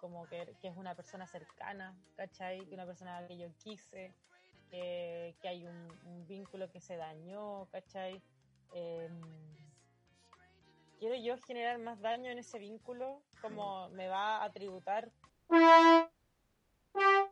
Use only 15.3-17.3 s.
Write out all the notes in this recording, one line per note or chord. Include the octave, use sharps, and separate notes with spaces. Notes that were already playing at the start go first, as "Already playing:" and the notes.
E4
G4